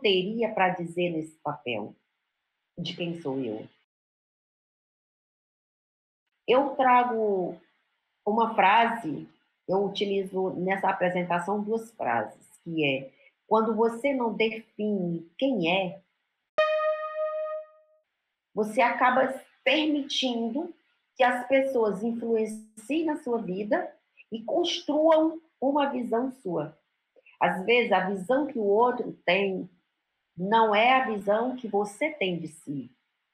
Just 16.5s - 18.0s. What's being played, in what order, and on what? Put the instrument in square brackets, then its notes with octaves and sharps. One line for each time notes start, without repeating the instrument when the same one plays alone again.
[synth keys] D#5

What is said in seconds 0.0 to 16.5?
teria para dizer nesse papel? De quem sou eu? Eu trago uma frase, eu utilizo nessa apresentação duas frases, que é quando você não define quem é,